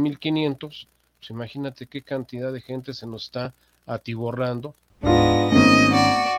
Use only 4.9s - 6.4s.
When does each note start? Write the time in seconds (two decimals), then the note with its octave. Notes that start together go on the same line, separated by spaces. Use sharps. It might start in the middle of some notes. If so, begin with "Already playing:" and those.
5.03 D1 G#2 B3 D4 F4 A#6
5.52 G#1 A3 B3 C#4 D#5
5.91 F#4 D5